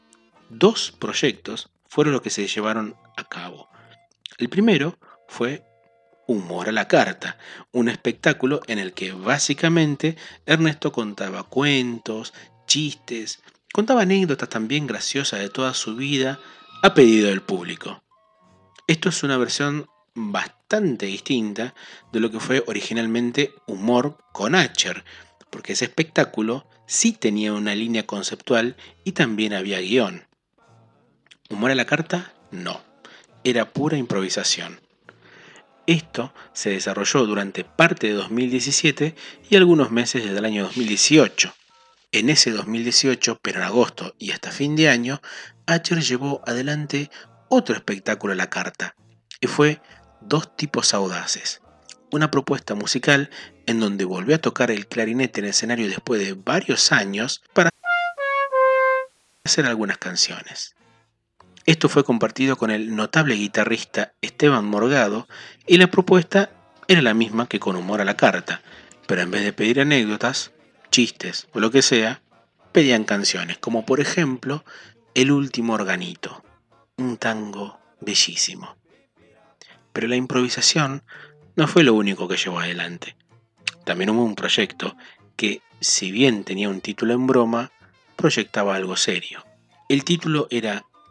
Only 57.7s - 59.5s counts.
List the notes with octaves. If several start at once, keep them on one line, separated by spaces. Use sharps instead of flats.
F5
C#5
C5